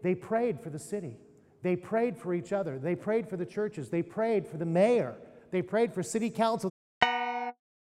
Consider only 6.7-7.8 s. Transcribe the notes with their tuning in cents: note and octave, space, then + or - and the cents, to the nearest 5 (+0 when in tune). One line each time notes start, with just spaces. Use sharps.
B3 -35 F#5 +0 A#5 +0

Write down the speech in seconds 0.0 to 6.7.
They prayed for the city. They prayed for each other. They prayed for the churches. They prayed for the mayor. They prayed for city council.